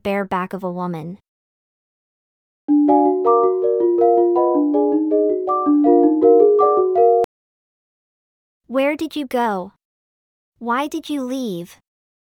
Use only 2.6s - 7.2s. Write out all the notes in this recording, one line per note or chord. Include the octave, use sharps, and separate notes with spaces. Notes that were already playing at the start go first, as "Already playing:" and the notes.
D4
F#4 D5 F5 G#5
F#4
A#4 F5 A#5 D6
F#4
A#4 D5
F4
A#4 F5
F4
B4 D#5 F#5 B5
D4
G#4 D5 G#5
D#4
G#4 D#5
F#4
D5 F#5 D6
D4
F4 A#4 F5
D#4
F#4 A#4 F5
G#4
D5 F#5 D6
F#4
A#4 F5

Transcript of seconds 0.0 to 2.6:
bare back of a woman.